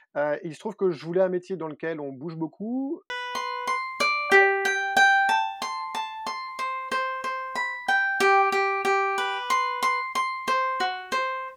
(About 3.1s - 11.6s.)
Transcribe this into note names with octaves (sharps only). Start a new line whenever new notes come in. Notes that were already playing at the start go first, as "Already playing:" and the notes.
Already playing: B4
C6
C6
D5
G4
G5
G5
A5
C6
A5
C6
C5
C5
C5
B5
G5
G4
G4
G4
B4
C6
C6
C6
C5
F#4
C5